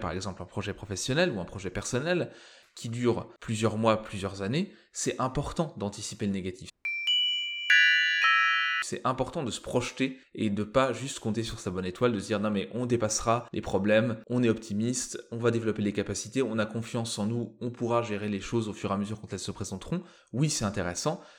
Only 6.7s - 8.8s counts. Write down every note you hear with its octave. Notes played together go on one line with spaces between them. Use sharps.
D7
F#7
F#6 G#6 A6 B6 D7 F7
E6 A#6 D#7